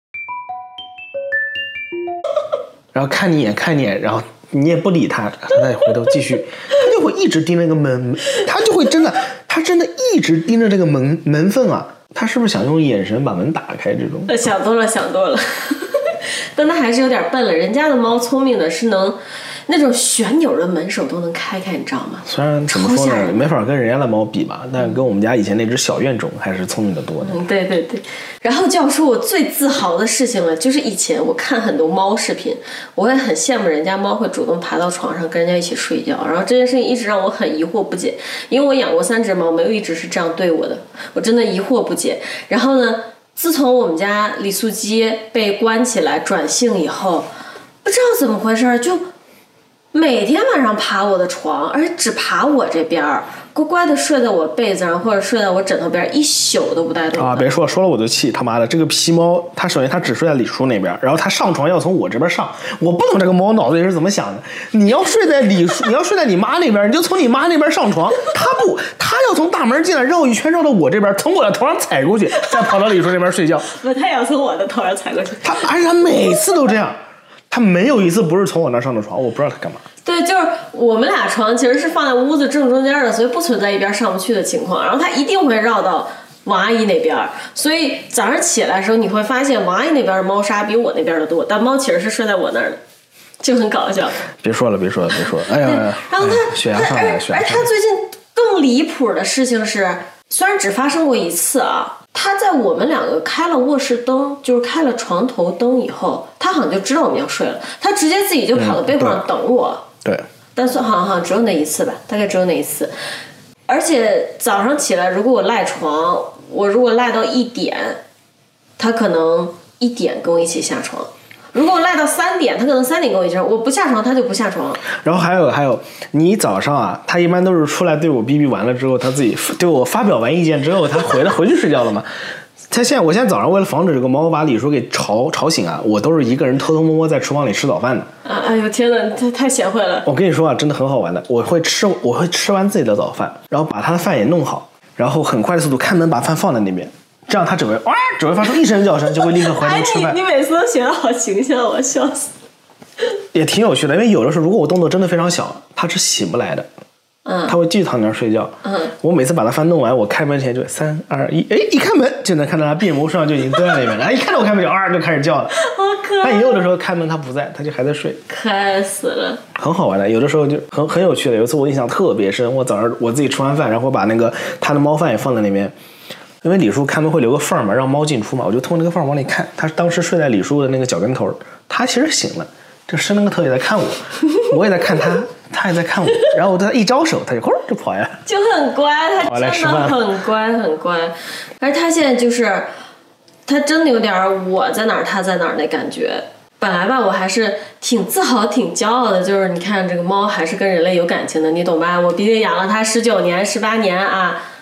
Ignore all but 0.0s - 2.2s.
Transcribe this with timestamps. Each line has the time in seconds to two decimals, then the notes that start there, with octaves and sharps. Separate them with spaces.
0.14 D7
0.29 B5
0.49 F#5
0.78 G7
0.98 E7
1.14 C#5
1.32 A6
1.55 F7
1.75 D7
1.92 F4
2.07 F5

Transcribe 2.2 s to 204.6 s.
然后看你一眼看你一眼，然后你也不理他，他再回头继续，他就会一直盯那个门，他就会真的，他真的一直盯着这个门门缝啊，他是不是想用眼神把门打开？这种呃想多了，想多了。但它还是有点笨了。人家的猫聪明的是能那种旋钮的门手都能开开，你知道吗？虽然怎么说呢，没法跟人家的猫比吧，但跟我们家以前那只小怨种还是聪明的多的。嗯，对对对。然后就要说我最自豪的事情了，就是以前我看很多猫视频，我也很羡慕人家猫会主动爬到床上跟人家一起睡觉。然后这件事情一直让我很疑惑不解，因为我养过三只猫，没有一直是这样对我的，我真的疑惑不解。然后呢，自从我们家李素基被关起来转性以后，不知道怎么回事儿就。每天晚上爬我的床，而且只爬我这边儿，乖乖的睡在我被子上或者睡在我枕头边儿，一宿都不带动。啊，别说了，说了我就气，他妈的，这个皮猫，它首先它只睡在李叔那边，然后它上床要从我这边上，我不懂这个猫脑子里是怎么想的。你要睡在李叔，你要睡在你妈那边，你就从你妈那边上床，它不，它要从大门进来绕一圈绕到我这边，从我的头上踩过去，再跑到李叔那边睡觉。不，它也要从我的头上踩过去。它而且它每次都这样，它没有一次不是从我那上的床，我不知道他干嘛。对，就是我们俩床其实是放在屋子正中间的，所以不存在一边上不去的情况。然后他一定会绕到王阿姨那边，所以早上起来的时候你会发现王阿姨那边的猫砂比我那边的多，但猫其实是睡在我那儿的，就很搞笑。别说了，别说了，别说了，哎呀，然后他，血压他上来了，而而血压上来了。他最近更离谱的事情是，虽然只发生过一次啊，他在我们两个开了卧室灯，就是开了床头灯以后，他好像就知道我们要睡了，他直接自己就跑到被窝上等我。对，但算好像好像只有那一次吧，大概只有那一次。而且早上起来，如果我赖床，我如果赖到一点，他可能一点跟我一起下床；如果我赖到三点，他可能三点跟我一起上。我不下床，他就不下床。然后还有还有，你早上啊，他一般都是出来对我逼逼完了之后，他自己对我发表完意见之后，他回来回去睡觉了嘛。他 现在，我现在早上为了防止这个猫把李叔给吵吵醒啊，我都是一个人偷偷摸摸在厨房里吃早饭的。啊！哎呦天哪，他太贤惠了。我跟你说啊，真的很好玩的，我会吃我会吃完自己的早饭，然后把他的饭也弄好，然后很快的速度开门把饭放在那边，这样它只会哇，只会发出一声叫声，就会立刻回哎头，吃饭你你，每次都学的好形象，我笑死。也挺有趣的。因为有的时候如果我动作真的非常小，它是醒不来的，嗯它会继续躺那儿睡觉。嗯，我每次把它翻弄完，我开门前就三二一，哎，一开门就能看到它变谋上就已经蹲在那边了，哎，一看到我开门就啊就开始叫了。好可爱，但也有的时候开门它不在，它就还在睡。可爱死了。很好玩的，有的时候就很很有趣的。有一次我印象特别深，我早上我自己吃完饭，然后把那个它的猫饭也放在那边，因为李叔开门会留个缝儿嘛，让猫进出嘛，我就通过那个缝儿往里看。他当时睡在李叔的那个脚跟头儿，他其实醒了，这伸了个头也在看我，我也在看他，他也在看我，然后我对他一招手，他就呼就跑下来。就很乖，他真的很乖很乖，而他现在就是，他真的有点儿我在哪儿他在哪儿那感觉。本来吧，我还是挺自豪、挺骄傲的，就是你看这个猫还是跟人类有感情的，你懂吧？我毕竟养了它十九年、十八年啊。